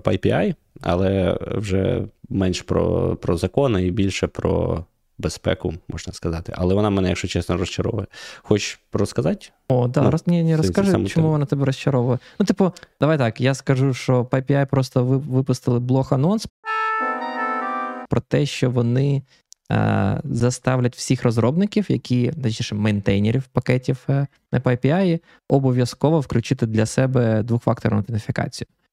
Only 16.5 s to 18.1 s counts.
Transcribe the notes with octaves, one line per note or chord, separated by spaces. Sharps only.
A4 G#5 A#5 F6
B3 C4 D#4
A#5
A4
G4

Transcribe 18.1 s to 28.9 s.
про те, що вони е, заставлять всіх розробників, які, точніше, мейнтейнерів пакетів е, на PyPI, обов'язково включити для себе двохфакторну аутентифікацію.